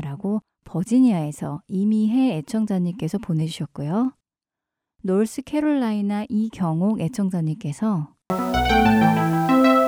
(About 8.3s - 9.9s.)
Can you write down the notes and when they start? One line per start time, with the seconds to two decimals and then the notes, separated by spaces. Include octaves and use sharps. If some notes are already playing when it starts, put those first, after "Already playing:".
Already playing: F#3 E5
8.39 B3
8.54 B1 F#5
8.65 F#5
8.69 A3 G5
8.85 A2 A5
9.01 E3 G5
9.16 E4
9.33 E4
9.49 C4 E5
9.64 C4 E5